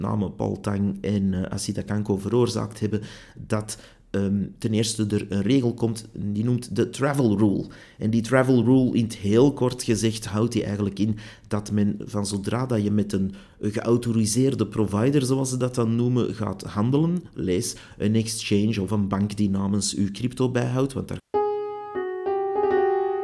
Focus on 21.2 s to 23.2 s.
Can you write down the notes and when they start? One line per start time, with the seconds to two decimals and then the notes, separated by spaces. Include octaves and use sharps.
21.34 G#4
21.95 F#4
22.26 G4
22.55 G#4
22.63 G4
22.71 F#4
22.77 G4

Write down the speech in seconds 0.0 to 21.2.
name Paul Tang en uh, Kanko, veroorzaakt hebben dat um, ten eerste er een regel komt die noemt de travel rule. En die travel rule, in het heel kort gezegd, houdt die eigenlijk in dat men van zodra dat je met een geautoriseerde provider, zoals ze dat dan noemen, gaat handelen, lees een exchange of een bank die namens uw crypto bijhoudt, want daar